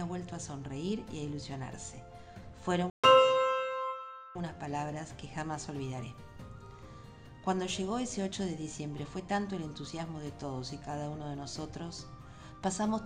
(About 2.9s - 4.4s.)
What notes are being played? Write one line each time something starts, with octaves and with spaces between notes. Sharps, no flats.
C5 E6 F7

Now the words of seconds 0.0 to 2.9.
vuelto a sonreír y a ilusionarse. Fueron